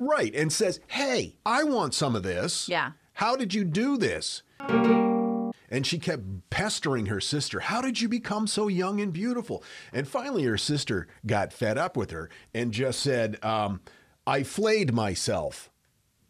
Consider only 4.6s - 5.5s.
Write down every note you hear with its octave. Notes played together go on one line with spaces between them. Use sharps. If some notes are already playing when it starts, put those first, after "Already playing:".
Already playing: C#4
G3 A#3
G3 A#3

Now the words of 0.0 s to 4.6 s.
Right, and says, Hey, I want some of this. Yeah. How did you do this?